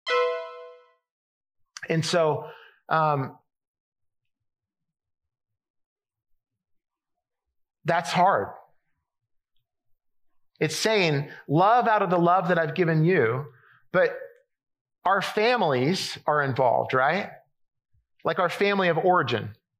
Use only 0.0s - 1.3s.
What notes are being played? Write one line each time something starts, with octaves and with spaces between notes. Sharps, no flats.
B4 E5 C6